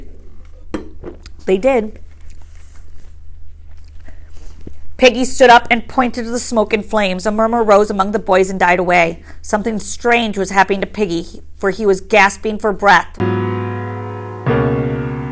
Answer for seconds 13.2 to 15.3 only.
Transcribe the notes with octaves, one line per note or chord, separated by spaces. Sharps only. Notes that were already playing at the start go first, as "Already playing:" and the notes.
Already playing: G#2 F#3 B3 F4
C#2 B2 A#3 C#4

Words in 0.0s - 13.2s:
They did. Peggy stood up and pointed to the smoke and flames. A murmur rose among the boys and died away. Something strange was happening to Piggy, for he was gasping for breath.